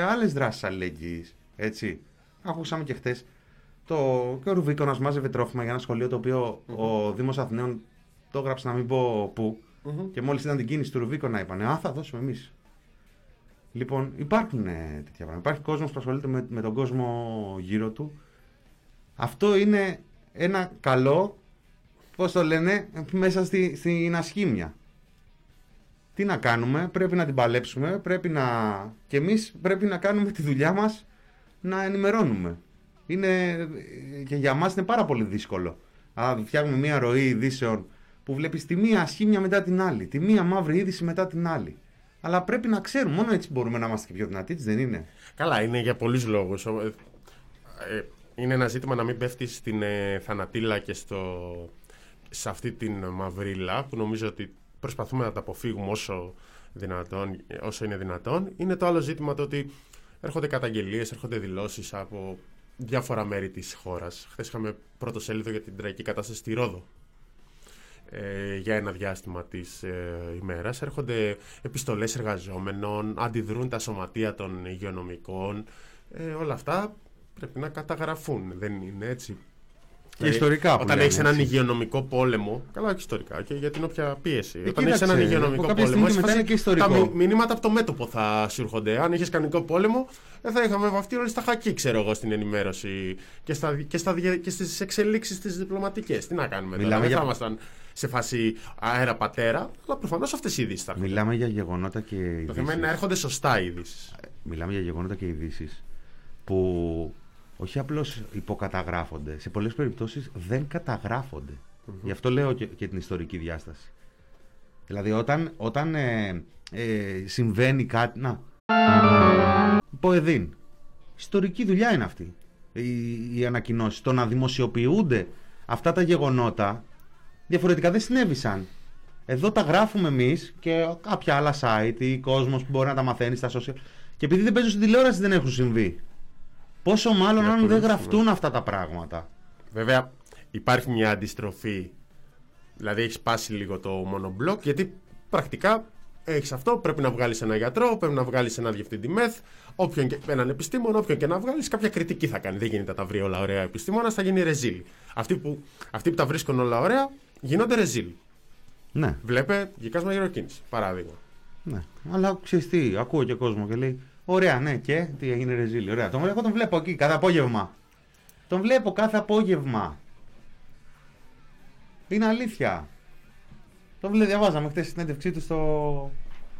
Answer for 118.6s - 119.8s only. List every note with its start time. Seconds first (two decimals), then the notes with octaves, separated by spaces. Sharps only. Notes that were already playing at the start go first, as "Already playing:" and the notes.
118.69 A3 F5
118.86 G#2 E5
119.03 G#2 D5
119.20 F#2 C#5
119.38 G3
119.55 G#3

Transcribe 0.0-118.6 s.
άλλες δράσεις αλληλεγγύης. Έτσι. Ακούσαμε και χτες το, και ο Ρουβίκονας μάζευε τρόφιμα για ένα σχολείο το οποίο ο Δήμος Αθηναίων το έγραψε να μην πω που και μόλις ήταν την κίνηση του Ρουβίκονα είπανε Α, θα δώσουμε εμείς. Λοιπόν, υπάρχουν ε, τέτοια πράγματα. Υπάρχει κόσμος που ασχολείται με, με τον κόσμο γύρω του. Αυτό είναι ένα καλό, πώς το λένε, μέσα στη, στην ασχήμια. Τι να κάνουμε, πρέπει να την παλέψουμε, πρέπει να... και εμείς πρέπει να κάνουμε τη δουλειά μας να ενημερώνουμε. Είναι, και για μας είναι πάρα πολύ δύσκολο. Αν φτιάχνουμε μια ροή ειδήσεων που βλέπεις τη μία ασχήμια μετά την άλλη, τη μία μαύρη είδηση μετά την άλλη. Αλλά πρέπει να ξέρουμε, μόνο έτσι μπορούμε να είμαστε και πιο δυνατοί, έτσι δεν είναι; Καλά, είναι για πολλούς λόγους. Ο- ε, ε, Είναι ένα ζήτημα να μην πέφτει στην ε, θανατήλα και στο, σε αυτή την μαυρίλα που νομίζω ότι προσπαθούμε να τα αποφύγουμε όσο, δυνατόν, όσο είναι δυνατόν. Είναι το άλλο ζήτημα το ότι έρχονται καταγγελίες, έρχονται δηλώσεις από διάφορα μέρη της χώρας. Χθες είχαμε πρώτο σέλιδο για την τραγική κατάσταση στη Ρόδο ε, για ένα διάστημα της ε, ημέρας. Έρχονται επιστολές εργαζόμενων, αντιδρούν τα σωματεία των υγειονομικών. Ε, όλα αυτά πρέπει να καταγραφούν, δεν είναι έτσι. Και ιστορικά που Όταν λένε, έχεις έναν έτσι. υγειονομικό πόλεμο, καλά και ιστορικά και για την όποια πίεση. όταν έχεις κοίταξε, έναν υγειονομικό από κάποια πόλεμο, στιγμή έχεις μετά φάση- είναι και ιστορικό. τα μη- μηνύματα από το μέτωπο θα σου έρχονται. Αν είχες κανονικό πόλεμο, δεν θα είχαμε βαφτεί όλοι στα χακί, ξέρω εγώ, στην ενημέρωση και, στα, και, στα, δια- και στις εξελίξεις τις διπλωματικές. Τι να κάνουμε τώρα, Μιλάμε δεν για- θα ήμασταν σε φάση αέρα πατέρα, αλλά προφανώς αυτές οι ειδήσεις θα έρχονται. Μιλάμε για γεγονότα και Το ειδήσεις. θέμα είναι να έρχονται σωστά οι ειδήσεις. Μιλάμε για γεγονότα και ειδήσεις που όχι απλώς υποκαταγράφονται, σε πολλές περιπτώσεις δεν καταγράφονται. Γι' αυτό λέω και, και την ιστορική διάσταση. Δηλαδή όταν, όταν ε, ε, συμβαίνει κάτι, να,